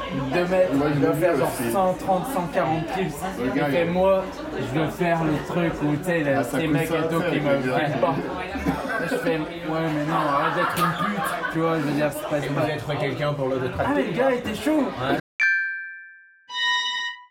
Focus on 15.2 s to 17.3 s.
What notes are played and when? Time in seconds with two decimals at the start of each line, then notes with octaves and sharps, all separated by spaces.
15.40 G6 A6 D7
16.50 B5 A#6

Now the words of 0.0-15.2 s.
2 mètres, Moi, il doit faire genre aussi. 130, 140 kills. Il fait il- moi, je veux faire le truc où tu sais, Ah, ces mecs et tout qui me prennent pas. Je fais, ouais, mais non, arrête d'être une pute, tu vois, je veux dire, c'est pas. Et vous avez trouvé quelqu'un pour le Ah détracter mais le gars était chaud